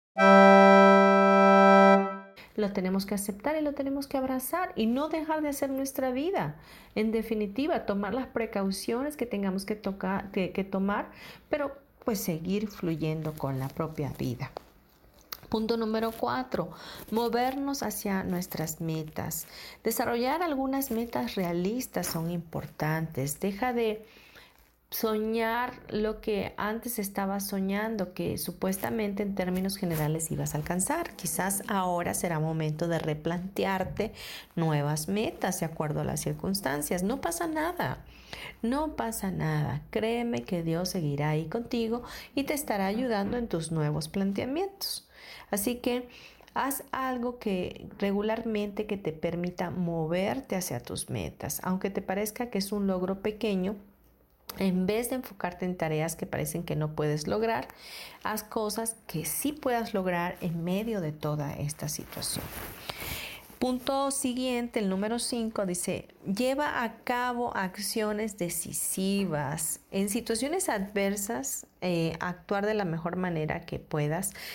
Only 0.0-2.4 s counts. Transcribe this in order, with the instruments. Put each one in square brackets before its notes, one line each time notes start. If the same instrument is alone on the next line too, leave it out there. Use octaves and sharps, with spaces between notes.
[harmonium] G3 E5 G5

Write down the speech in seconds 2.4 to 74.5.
lo tenemos que aceptar y lo tenemos que abrazar y no dejar de hacer nuestra vida. En definitiva, tomar las precauciones que tengamos que, tocar, que tomar, pero pues seguir fluyendo con la propia vida. Punto número cuatro, movernos hacia nuestras metas. Desarrollar algunas metas realistas son importantes. Deja de soñar lo que antes estabas soñando, que supuestamente en términos generales ibas a alcanzar. Quizás ahora será momento de replantearte nuevas metas de acuerdo a las circunstancias. No pasa nada, no pasa nada. Créeme que Dios seguirá ahí contigo y te estará ayudando en tus nuevos planteamientos. Así que haz algo que regularmente que te permita moverte hacia tus metas, aunque te parezca que es un logro pequeño en vez de enfocarte en tareas que parecen que no puedes lograr, haz cosas que sí puedas lograr en medio de toda esta situación. Punto siguiente, el número 5, dice, lleva a cabo acciones decisivas. En situaciones adversas, eh, actuar de la mejor manera que puedas